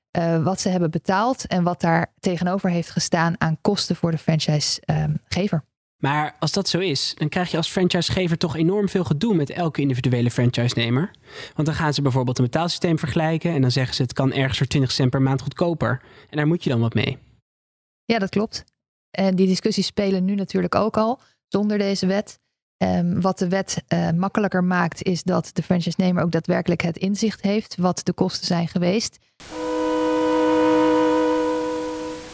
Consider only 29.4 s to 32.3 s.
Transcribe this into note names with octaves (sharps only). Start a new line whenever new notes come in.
D#4 B4